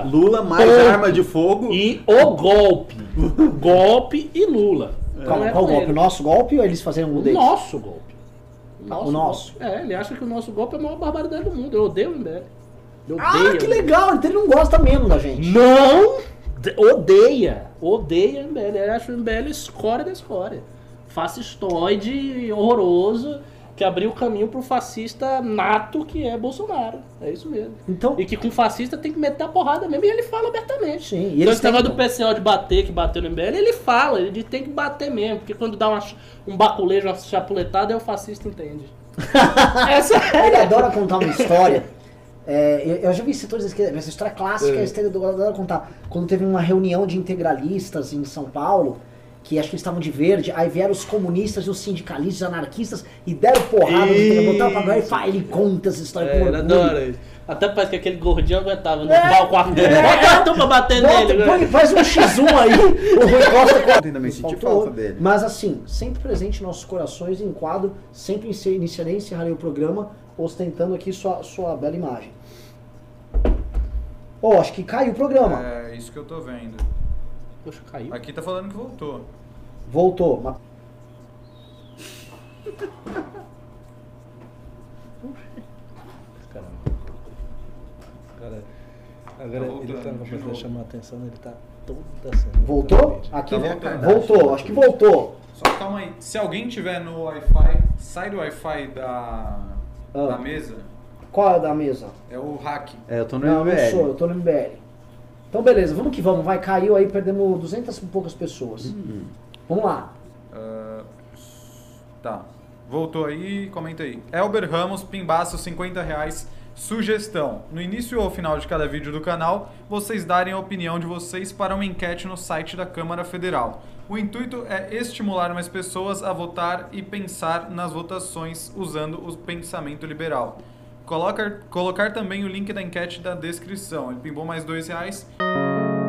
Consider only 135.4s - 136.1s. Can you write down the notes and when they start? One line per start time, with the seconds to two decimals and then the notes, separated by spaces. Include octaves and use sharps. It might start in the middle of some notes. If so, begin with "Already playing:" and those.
Already playing: F#3 D#5
135.55 C#3
135.76 A3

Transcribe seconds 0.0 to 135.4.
Lula mais Ponto. arma de fogo. E o golpe. golpe e Lula. Qual, é qual com golpe? ele. O nosso golpe ou eles fazendo um O deles? nosso golpe. O nosso. golpe. É, ele acha que o nosso golpe é a maior barbaridade do mundo. Eu odeio o MBL. Eu Ah, odeio que o MBL. legal, então ele não gosta mesmo da gente. Não! de- Odeia! Odeia o MBL. Ele acha o MBL escória da escória. Fascistoide horroroso que abriu o caminho pro fascista nato que é Bolsonaro. É isso mesmo. Então, E que com fascista tem que meter a porrada mesmo. E ele fala abertamente. Sim, e então, eles esse negócio do. PCO de bater, que bateu no MBL, ele fala, ele tem que bater mesmo. Porque quando dá uma, um baculejo, uma chapuletada, aí o fascista entende. Essa ele é. adora contar uma história. É, eu, eu já vi setores da esquerda, essa história clássica, É. a esquerda adora contar. Quando teve uma reunião de integralistas em São Paulo, que acho que eles estavam de verde, aí vieram os comunistas e os sindicalistas, os anarquistas e deram porrada, no telefone, botaram pra e fala, ele conta essa história É, com. Até parece que aquele gordinho aguentava no É. palco Arthur. Bota o Arthur pra bater nele. põe- né? faz um X1 aí, o Rui Costa falta outro. dele. Mas assim, sempre presente em nossos corações, em quadro, sempre iniciarei e encerrarei o programa ostentando aqui sua, sua bela imagem. Oh, acho que caiu o programa. É isso que eu tô vendo. Poxa, caiu. Aqui tá falando que voltou. Voltou. Mas... Caramba. Cara, agora Tá ele tá começando a chamar a atenção, ele tá todo assim. Voltou? totalmente. Aqui Tá voltando. voltou, acho que voltou. Só calma aí. Se alguém tiver no Wi-Fi, sai do Wi-Fi da, Ah. da mesa. Qual é da mesa? É o hack. É, eu tô no Não, não MBL. sou, eu tô no MBL. Então beleza, vamos que vamos. Vai, caiu aí, perdemos 200 e poucas pessoas. Hum. Vamos lá. Ah, tá. Voltou aí, comenta aí. Elber Ramos, Pimbaço, 50 reais. Sugestão: no início ou final de cada vídeo do canal, vocês darem a opinião de vocês para uma enquete no site da Câmara Federal. O intuito é estimular mais pessoas a votar e pensar nas votações usando o pensamento liberal. Colocar, colocar também o link da enquete da descrição. Ele pimbou mais dois reais.